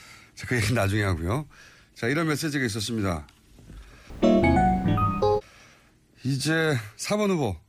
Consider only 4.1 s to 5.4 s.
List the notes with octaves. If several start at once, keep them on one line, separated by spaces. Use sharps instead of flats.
G3 A#3 D#4 F4 C#5 E5
E2 C3 C4 E4 G#5 C#7
A#1 F#3 F#5
G#2 E3 G#3 D4
G2 D#6
G#4 C5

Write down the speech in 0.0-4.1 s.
자, 그 얘기 나중에 하고요. 자, 이런 메시지가 있었습니다.